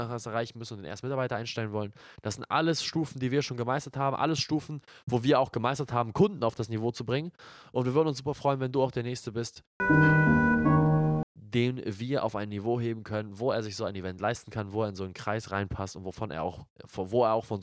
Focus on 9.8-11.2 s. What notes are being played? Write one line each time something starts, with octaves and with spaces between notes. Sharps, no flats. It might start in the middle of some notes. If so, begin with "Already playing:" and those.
Already playing: G3 B4
D#3
D#2
D#3 C#5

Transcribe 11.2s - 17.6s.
den wir auf ein Niveau heben können, wo er sich so ein Event leisten kann, wo er in so einen Kreis reinpasst und wovon er auch, wo er auch von